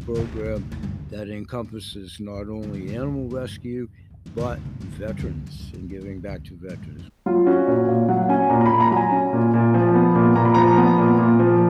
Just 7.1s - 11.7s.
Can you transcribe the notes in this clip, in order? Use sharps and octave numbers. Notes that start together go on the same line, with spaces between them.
F#3 F4
C#4 F#4
A#2 C#5
A#2 F5
F#3 F#5
F#5
C#4 G#5
A#2 A#5
A#5
B5
A#2
A#5
F#3 A#5
G#5
C#4
A#2
A#2
F3
B3
A#2
A#2 A#5
B5
F3 A#5
B3
A#2
A#2
F3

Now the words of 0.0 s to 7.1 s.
program that encompasses not only animal rescue, but veterans and giving back to veterans.